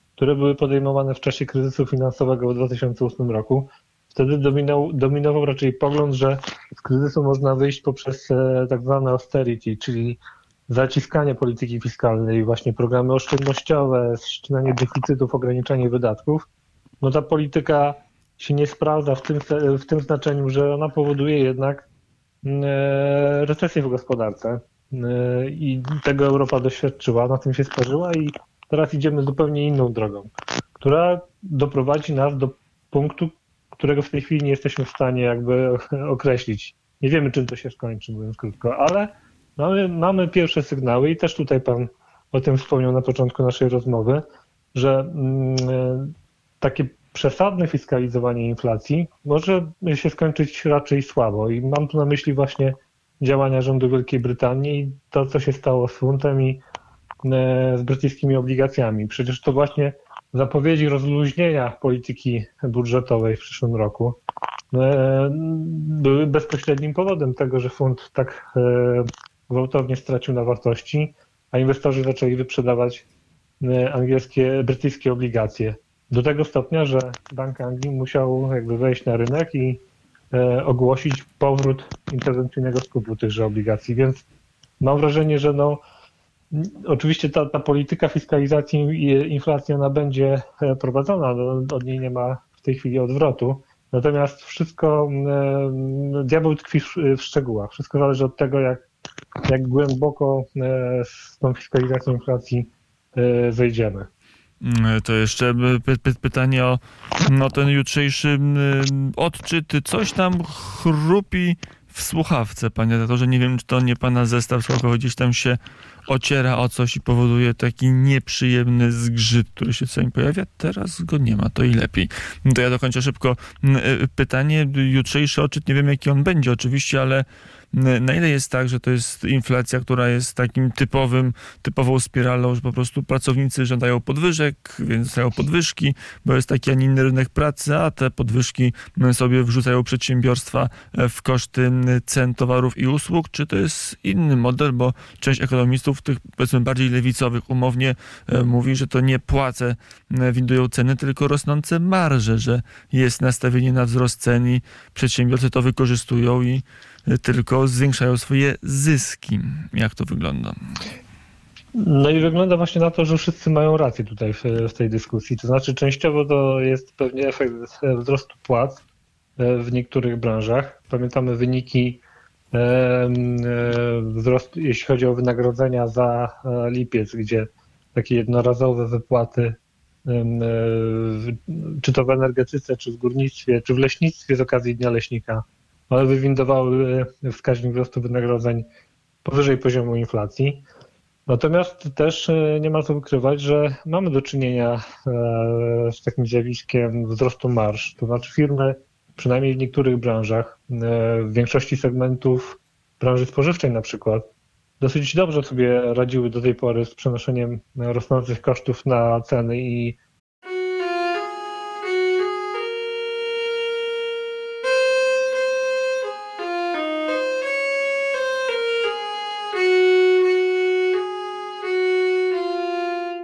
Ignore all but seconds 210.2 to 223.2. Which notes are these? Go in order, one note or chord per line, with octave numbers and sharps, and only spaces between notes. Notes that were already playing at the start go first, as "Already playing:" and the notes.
F#4
F4
G#4
F#4
G#4
A#4
C5
C5
G#4
F4
D#4
C5
C#5
C5
A#4
G#4
F#4
F#4
G#4
F#4
F4